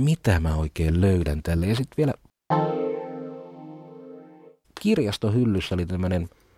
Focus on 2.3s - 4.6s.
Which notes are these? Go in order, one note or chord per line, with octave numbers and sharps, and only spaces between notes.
D#3 F3 C4 A4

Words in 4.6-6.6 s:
kirjastohyllyssä oli tämmöinen